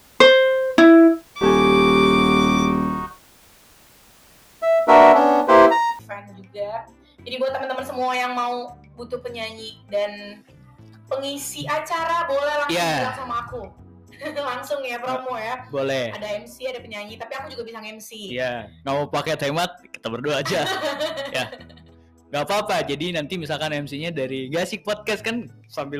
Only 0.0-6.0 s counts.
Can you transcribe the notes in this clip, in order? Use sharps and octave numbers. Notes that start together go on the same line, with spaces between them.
C5
E4
D#1 D#4 F#4 G4 A4 G#5 D6
E5
A#3 D4 F#4 A#4 B4 E5
B3 C#4 D4
A#3 E4 G4 B4 C5
A#5